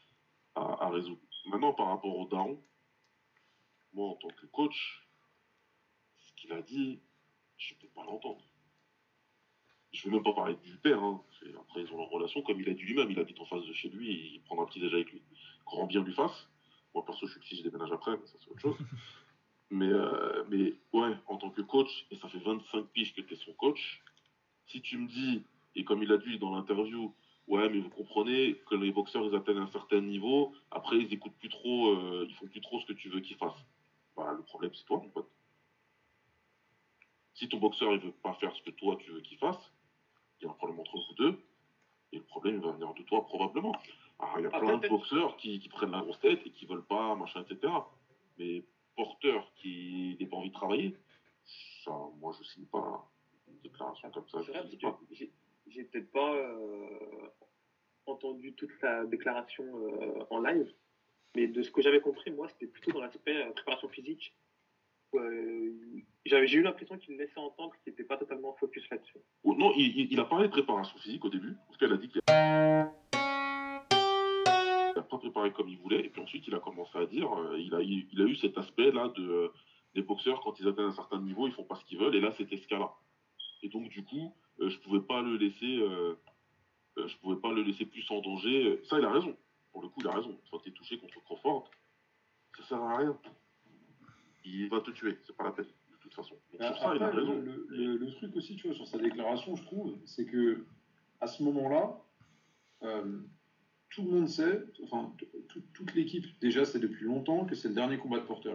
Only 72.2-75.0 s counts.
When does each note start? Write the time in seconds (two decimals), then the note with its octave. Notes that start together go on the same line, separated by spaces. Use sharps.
72.28 D#3
73.13 C#4
73.91 G4
74.46 F#4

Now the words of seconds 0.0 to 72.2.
à, à résoudre. Maintenant, par rapport au Daron, moi, en tant que coach, ce qu'il a dit, je ne peux pas l'entendre. Je ne veux même pas parler du père. Hein. Après, ils ont leur relation. Comme il a dit lui-même, il habite en face de chez lui et il prendra un petit déj avec lui. Grand bien lui fasse. Moi, perso, je suis si je déménage après, mais ça, c'est autre chose. mais, euh, mais ouais, en tant que coach, et ça fait 25 piges que tu es son coach, si tu me dis, et comme il a dit dans l'interview, ouais, mais vous comprenez que les boxeurs, ils atteignent un certain niveau, après, ils écoutent plus trop, euh, ils font plus trop ce que tu veux qu'ils fassent. Bah, le problème, c'est toi, mon pote. Si ton boxeur, il veut pas faire ce que toi, tu veux qu'il fasse, il y a un problème entre vous deux, et le problème, va venir de toi, probablement. Alors, il y a Ah, plein de boxeurs qui, qui prennent la grosse tête et qui veulent pas, machin, etc. Mais porteur qui n'a pas envie de travailler, ça, moi, je signe pas une déclaration comme ça, j'ai- peut-être pas euh, entendu toute sa déclaration euh, en live, mais de ce que j'avais compris, moi, c'était plutôt dans l'aspect euh, préparation physique. où, euh, j'avais- eu l'impression qu'il laissait entendre qu'il n'était pas totalement focus là-dessus. Oh, Non, il, a parlé de préparation physique au début, parce qu'elle a dit qu'il